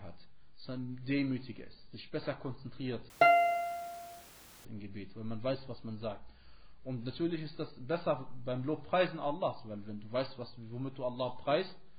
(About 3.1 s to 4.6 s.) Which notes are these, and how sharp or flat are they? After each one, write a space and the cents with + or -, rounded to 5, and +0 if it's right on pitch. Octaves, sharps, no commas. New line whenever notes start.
F5 -20